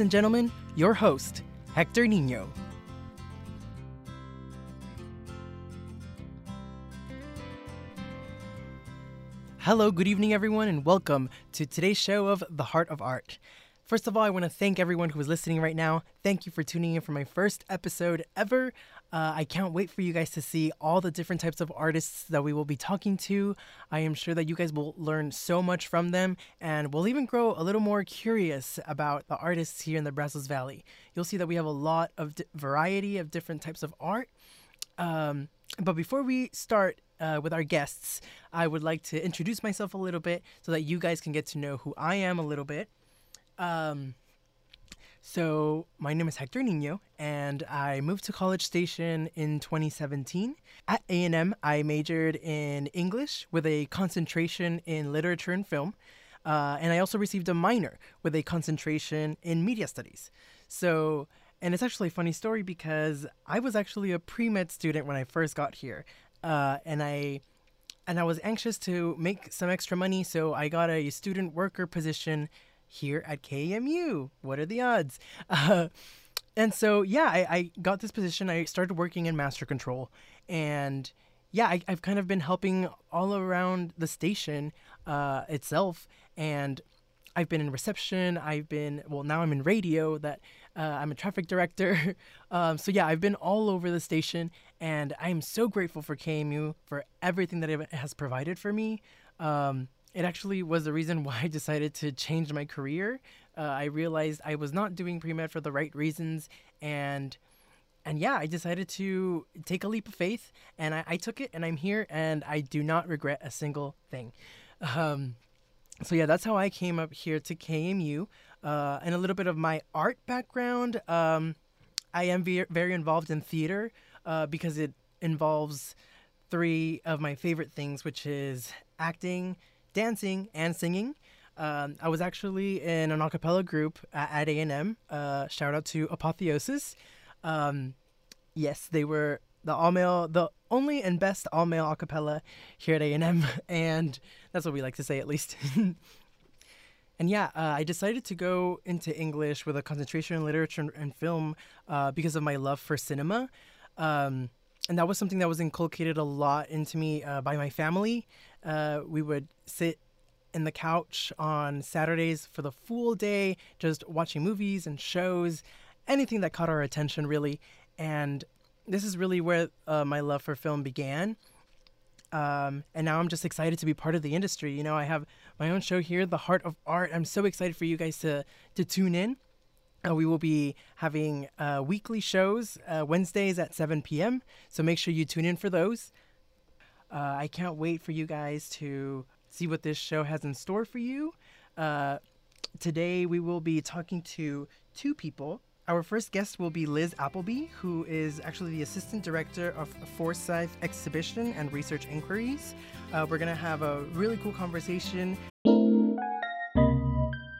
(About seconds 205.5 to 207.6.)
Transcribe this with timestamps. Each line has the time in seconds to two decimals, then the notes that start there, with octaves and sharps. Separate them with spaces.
205.65 A3 C4 D4 E4 A#4
206.18 F#5 G#5
206.43 F5 A#6
206.75 C#2 C3 A#3 D#5 B5
207.33 G6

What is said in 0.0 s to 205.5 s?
and gentlemen, your host, Hector Nino. Hello, good evening, everyone, and welcome to today's show of The Heart of Art. First of all, I want to thank everyone who is listening right now. Thank you for tuning in for my first episode ever. Uh, I can't wait for you guys to see all the different types of artists that we will be talking to. I am sure that you guys will learn so much from them and will even grow a little more curious about the artists here in the Brazos Valley. You'll see that we have a lot of variety of different types of art. Um, but before we start uh, with our guests, I would like to introduce myself a little bit so that you guys can get to know who I am a little bit. Um, so my name is Hector Nino, and I moved to College Station in 2017. At A&M, I majored in English with a concentration in literature and film, uh, and I also received a minor with a concentration in media studies. So, and it's actually a funny story because I was actually a pre med student when I first got here, uh, and I and I was anxious to make some extra money, so I got a student worker position here at KAMU. What are the odds? Uh, and so, yeah, I, I, got this position. I started working in master control. And yeah, I, have kind of been helping all around the station uh, itself. And I've been in reception. I've been, well, now I'm in radio, that uh, I'm a traffic director. um, so yeah, I've been all over the station. And I'm so grateful for KAMU for everything that it has provided for me. Um, it actually was the reason why I decided to change my career. Uh, I realized I was not doing pre med for the right reasons, and and yeah, I decided to take a leap of faith, and I, I took it, and I'm here, and I do not regret a single thing. Um, so yeah, that's how I came up here to KAMU, uh, and a little bit of my art background. Um, I am ve- very involved in theater uh, because it involves three of my favorite things, which is acting, dancing and singing. Um, I was actually in an a cappella group at, A&M. Uh, shout out to Apotheosis. Um, yes, they were the all male, the only and best all male a cappella here at A&M, and that's what we like to say at least. and yeah, uh, I decided to go into English with a concentration in literature and film uh, because of my love for cinema. Um, and that was something that was inculcated a lot into me uh, by my family. Uh, we would sit in the couch on Saturdays for the full day, just watching movies and shows, anything that caught our attention, really. And this is really where uh, my love for film began. Um, and now I'm just excited to be part of the industry. You know, I have my own show here, The Heart of Art. I'm so excited for you guys to to tune in. Uh, we will be having uh, weekly shows uh, Wednesdays at 7 p.m. So make sure you tune in for those. Uh, I can't wait for you guys to see what this show has in store for you. Uh, today we will be talking to two people. Our first guest will be Liz Applebye, who is actually the Assistant Director of Forsyth Exhibition and Research Inquiries. Uh, we're going to have a really cool conversation